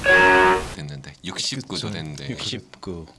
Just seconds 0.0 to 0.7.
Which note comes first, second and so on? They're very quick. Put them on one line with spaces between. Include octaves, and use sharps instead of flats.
C#5 F#4 A#4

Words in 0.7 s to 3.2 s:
됐는데 69도 됐는데 69.